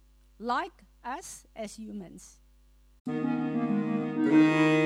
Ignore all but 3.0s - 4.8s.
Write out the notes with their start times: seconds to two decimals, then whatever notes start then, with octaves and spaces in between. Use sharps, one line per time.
3.07 D#3 B3
3.23 C#4
3.38 B3
3.53 A#3
3.69 G#3
3.85 A#3
4.00 B3
4.16 D#4
4.25 C#3
4.31 D#3 D#4
4.51 E4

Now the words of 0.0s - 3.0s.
like us as humans.